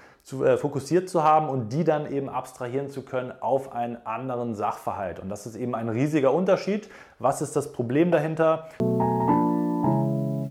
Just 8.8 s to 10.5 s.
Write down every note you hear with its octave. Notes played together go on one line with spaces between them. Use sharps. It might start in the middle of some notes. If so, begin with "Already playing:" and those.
Already playing: B2 F#3 A3
G#5 A#5
A#5
F3 A#3 D4 A5 B5
C#3 E3 G#3 C#4 E4 G#5 A#5